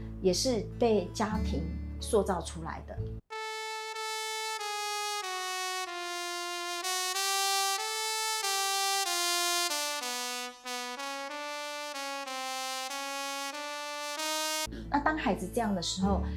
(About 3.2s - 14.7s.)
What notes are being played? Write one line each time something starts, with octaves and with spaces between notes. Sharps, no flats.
A4
A4
G#4
F#4
F4
F#4
G4
A4
G4
F4
D4
B3
B3
C#4
D4
C#4
C4
C#4
D4
D#4